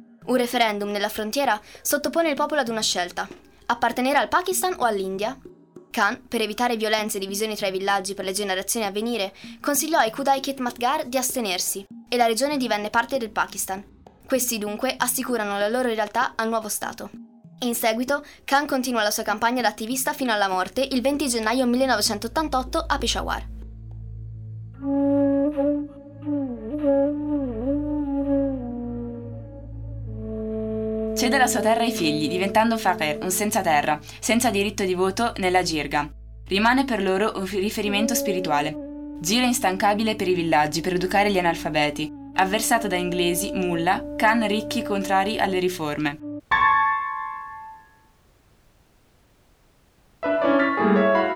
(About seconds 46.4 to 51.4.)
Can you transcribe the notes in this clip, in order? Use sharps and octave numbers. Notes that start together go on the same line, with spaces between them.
A5 C6 C#6 G#6 A6 C#7
D4 B4 E5
C#4 E4 C#5 D5
C#6 F6 A6 B6
G3 A3 A#3 E4 G#4
C#5 E5
E4 F#4 F5 B5